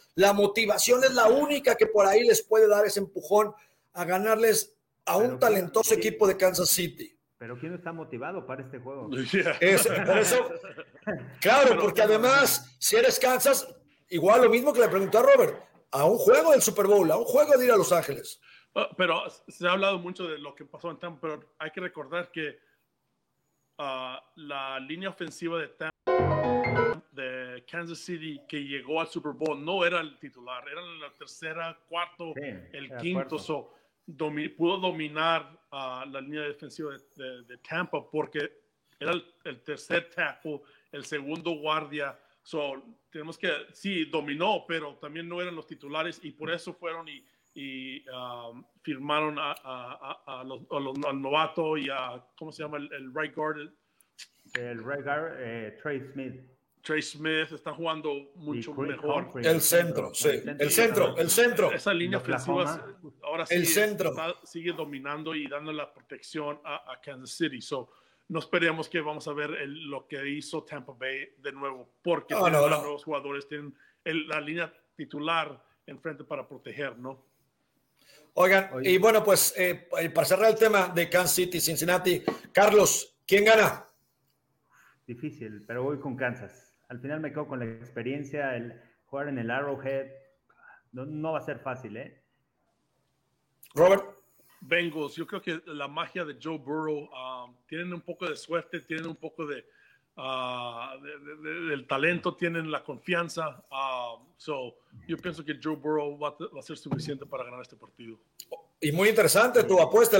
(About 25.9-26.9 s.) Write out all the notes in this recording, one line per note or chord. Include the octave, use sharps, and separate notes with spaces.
F#4 C5 F5 F#5
F#1
D#5 B5
B3 G#5
D#1 C7
A#4 B5 E6 F#6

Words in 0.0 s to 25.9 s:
La motivación es la única que por ahí les puede dar ese empujón a ganarles a un talentoso equipo de Kansas City. Pero ¿quién está motivado para este juego? claro, porque además, si eres Kansas, igual lo mismo que le preguntó a Robert, a un juego del Super Bowl, a un juego de ir a Los Ángeles. Ah, pero se ha hablado mucho de lo que pasó en Tampa, pero hay que recordar que ah, la línea ofensiva de,